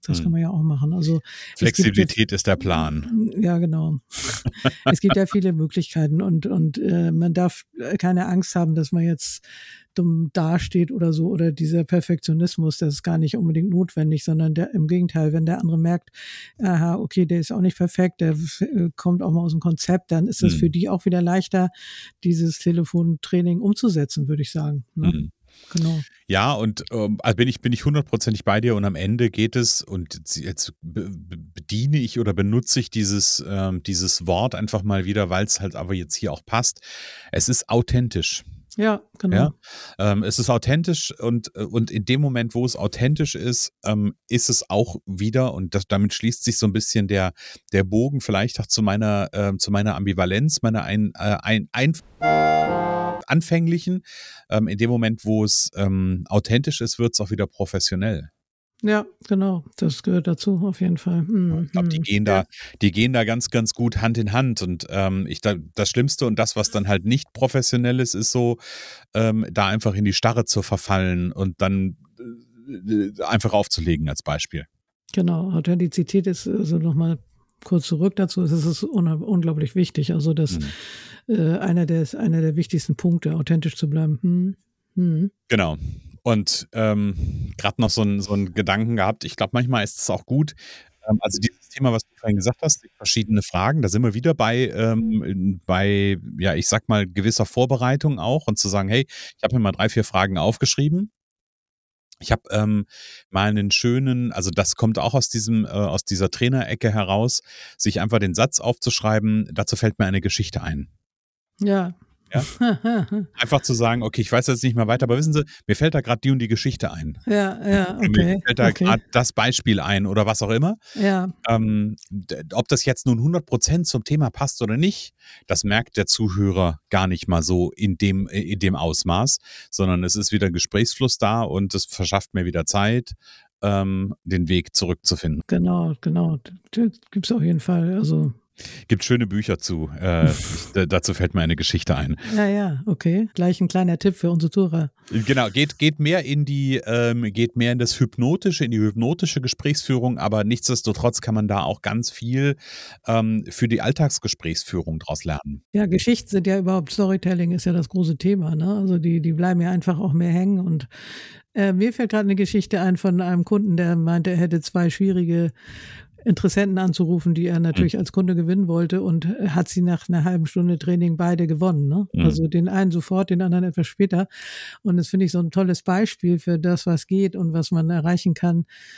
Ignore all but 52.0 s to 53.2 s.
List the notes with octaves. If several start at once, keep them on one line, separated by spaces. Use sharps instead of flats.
D#2 D#3 F5
G#2 F3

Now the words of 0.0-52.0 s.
Das mhm. kann man ja auch machen. Also Flexibilität jetzt, ist der Plan. Ja, genau. es gibt ja viele Möglichkeiten und und äh, man darf keine Angst haben, dass man jetzt dumm dasteht oder so oder dieser Perfektionismus, das ist gar nicht unbedingt notwendig, sondern der, im Gegenteil, wenn der andere merkt, aha, okay, der ist auch nicht perfekt, der äh, kommt auch mal aus dem Konzept, dann ist es mhm. für die auch wieder leichter, dieses Telefontraining umzusetzen, würde ich sagen. Ne? Mhm. Genau. Ja, und ähm, also bin ich bin ich hundertprozentig bei dir und am Ende geht es und jetzt bediene ich oder benutze ich dieses ähm, dieses Wort einfach mal wieder, weil es halt aber jetzt hier auch passt. Es ist authentisch. Ja, genau. Ja? Ähm, es ist authentisch und, und in dem Moment, wo es authentisch ist, ähm, ist es auch wieder, und das, damit schließt sich so ein bisschen der, der Bogen vielleicht auch zu meiner, äh, zu meiner Ambivalenz, meiner ein, äh, ein, ein,